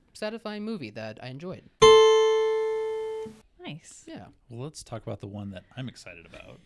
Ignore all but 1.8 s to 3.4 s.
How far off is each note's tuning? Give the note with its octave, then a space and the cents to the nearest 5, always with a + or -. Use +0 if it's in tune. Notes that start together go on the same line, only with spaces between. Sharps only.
A4 +0 C6 +5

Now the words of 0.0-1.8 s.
satisfying movie that I enjoyed.